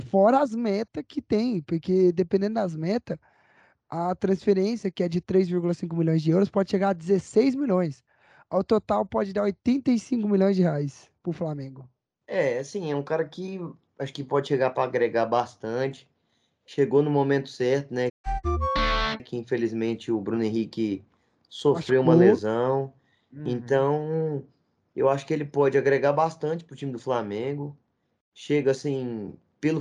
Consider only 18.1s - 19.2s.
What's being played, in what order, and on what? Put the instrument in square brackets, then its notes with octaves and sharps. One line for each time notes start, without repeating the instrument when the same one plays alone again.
[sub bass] E1 [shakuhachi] G5
[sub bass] D#2 [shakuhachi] F4 [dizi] D6
[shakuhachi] C5 [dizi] C#6
[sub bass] D#1 [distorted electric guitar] A3 D4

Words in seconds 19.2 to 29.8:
Que infelizmente o Bruno Henrique sofreu uma lesão. Uhum. Então, eu acho que ele pode agregar bastante pro time do Flamengo. Chega assim, pelo